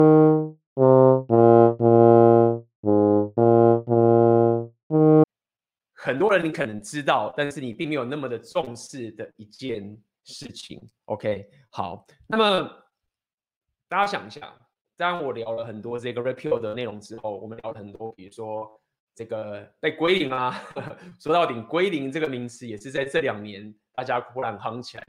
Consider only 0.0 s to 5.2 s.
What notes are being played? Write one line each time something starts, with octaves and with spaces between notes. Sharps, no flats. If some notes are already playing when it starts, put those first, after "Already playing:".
Already playing: D#3
C3
A#2
A#2
G#2
A#2
A#2
D#3